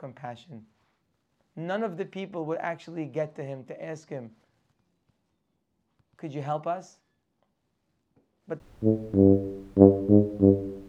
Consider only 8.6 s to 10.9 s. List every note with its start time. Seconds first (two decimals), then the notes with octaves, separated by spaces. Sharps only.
8.83 A2
9.14 G2
9.77 G2
10.09 G#2
10.41 G2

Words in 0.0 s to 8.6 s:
compassion. None of the people would actually get to him to ask him, Could you help us? But